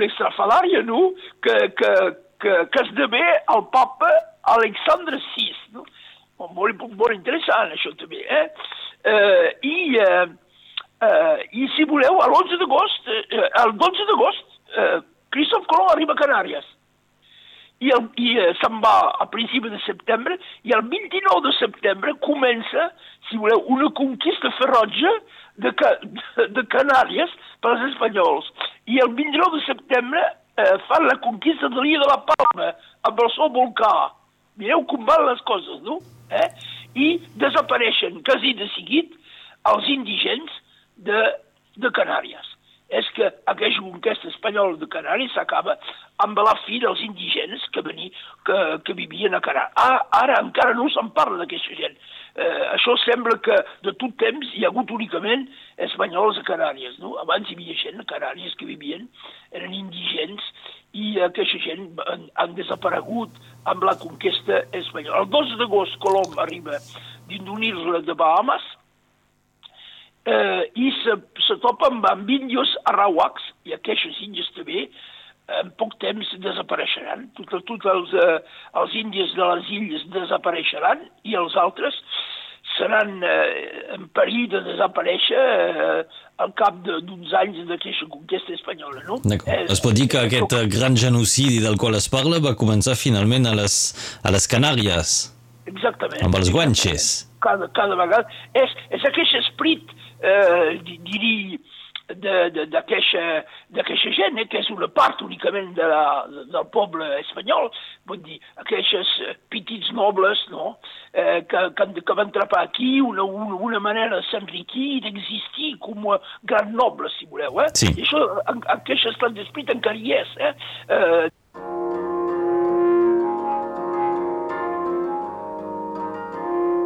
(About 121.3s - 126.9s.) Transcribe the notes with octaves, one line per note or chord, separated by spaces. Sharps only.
F#2 D#3 F#3 F4
F#2 F3
F#2 C#3 F3
A#2 F3
A#2 F#3 D#4
C#4
F#2 C#3 F#3 C#4
D#4
F4
F#2 C#3 F3 F#4
G#4
F#2 D#3 F#3
F#2 F3 F4
C3 F#3 C4
C#4
G#2 D#3 F#3
G#2 F#3
G#2 F#3 D#4
A#4
F#2 F3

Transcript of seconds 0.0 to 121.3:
extrafalària, no? que, que, que, que esdevé el papa Alexandre VI. No? Molt, molt interessant, això també. Eh? Eh, i, eh, eh, I si voleu, l'11 d'agost, eh, el 12 d'agost, eh, Christophe Colomb arriba a Canàries i, el, i eh, se'n va a principi de setembre i el 29 de setembre comença, si voleu, una conquista ferotge de, de, de Canàries per als espanyols. I el 29 de setembre eh, fan la conquista de l'illa de la Palma amb el seu volcà. Mireu com van les coses, no? Eh? I desapareixen quasi de seguit els indigents de, de Canàries és que aquesta conquesta espanyola de Canàries s'acaba amb la fi dels indígenes que, veni, que, que vivien a Canàries. Ara, ara encara no se'n parla d'aquesta gent. Eh, això sembla que de tot temps hi ha hagut únicament espanyols a Canàries. No? Abans hi havia gent a Canàries que vivien, eren indigents, i aquesta gent han, han desaparegut amb la conquesta espanyola. El 2 d'agost Colom arriba isla de Bahamas, eh, i se, se topa amb, amb índios arrauacs, i aquests índios també en poc temps desapareixeran. Tots tot els, eh, els índios de les illes desapareixeran i els altres seran eh, en perill de desaparèixer eh, al cap d'uns anys d'aquesta conquesta espanyola, no? Eh, es pot dir que aquest eh, gran genocidi del qual es parla va començar finalment a les, a les Canàries. Exactament. Amb els guanxes. Cada, cada vegada. És, és aquest esprit, eh, diria, d'aquesta gent, eh, que és una part únicament de la, del poble espanyol, vull dir, aquests eh, petits nobles no? eh, que, que, que van trapar aquí una, una, una manera de s'enriquir i d'existir com a gran nobles, si voleu. Eh? Sí. I això, en, aquest estat d'esprit encara hi és, eh? eh,